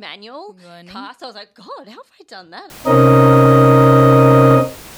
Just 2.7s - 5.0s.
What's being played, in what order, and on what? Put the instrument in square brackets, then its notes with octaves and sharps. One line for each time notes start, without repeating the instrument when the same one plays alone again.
[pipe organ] C3 C4 C#4 D#4 A#4 D#5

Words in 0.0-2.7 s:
manual Learning. car. So I was like, God, how have I done that?